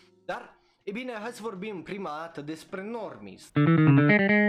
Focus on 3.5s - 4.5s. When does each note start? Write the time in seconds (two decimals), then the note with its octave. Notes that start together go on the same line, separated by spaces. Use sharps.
3.56 D3
3.67 E3
3.78 D#3
3.87 C#3
3.98 D3
4.09 G#3
4.19 G3
4.29 G#3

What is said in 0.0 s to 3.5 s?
dar E bine, hai să vorbim prima dată despre Normis.